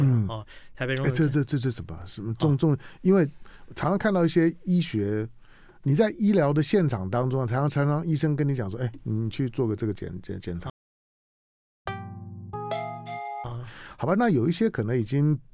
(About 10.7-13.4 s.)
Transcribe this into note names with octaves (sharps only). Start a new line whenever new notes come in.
G2 A#2 F3 G4
A#2 E3 G#4
E5 F5
F5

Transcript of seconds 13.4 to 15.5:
哦”好吧，那有一些可能已经。